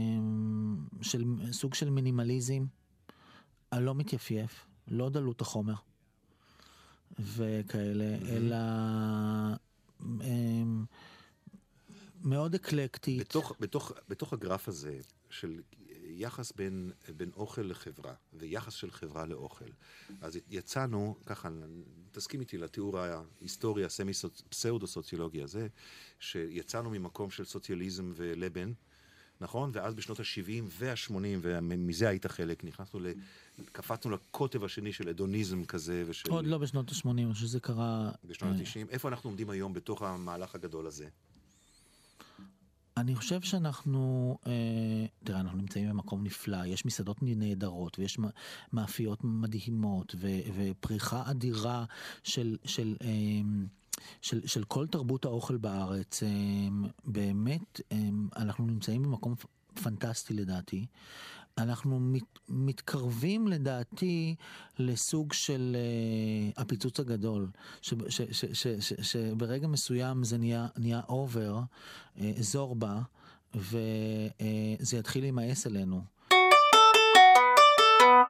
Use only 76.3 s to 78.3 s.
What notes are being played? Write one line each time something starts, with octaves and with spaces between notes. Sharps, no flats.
F#4
D5
A4
A4
F#4
B3
D5
A4
B3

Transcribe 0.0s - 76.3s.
של סוג של מינימליזם הלא מתייפייף, לא דלות החומר וכאלה, אלא אה, מאוד אקלקטית. בתוך, בתוך, בתוך הגרף הזה של יחס בין, בין אוכל לחברה ויחס של חברה לאוכל, אז יצאנו, ככה, תסכים איתי לתיאור ההיסטורי הסמי-פסאודו-סוציולוגי הזה, שיצאנו ממקום של סוציאליזם ולבן, נכון? ואז בשנות ה-70 וה-80, ומזה היית חלק, נכנסנו ל... קפצנו לקוטב השני של הדוניזם כזה ושל... עוד לא בשנות ה-80, אני חושב שזה קרה... בשנות ה-90. איפה אנחנו עומדים היום בתוך המהלך הגדול הזה? אני חושב שאנחנו, אה, תראה, אנחנו נמצאים במקום נפלא, יש מסעדות נהדרות ויש מאפיות מדהימות ו, ופריחה אדירה של, של, אה, של, של כל תרבות האוכל בארץ. אה, באמת, אה, אנחנו נמצאים במקום פנטסטי לדעתי. אנחנו מת, מתקרבים לדעתי לסוג של uh, הפיצוץ הגדול, שברגע מסוים זה נהיה, נהיה אובר, uh, זורבה, וזה uh, יתחיל להימאס עלינו.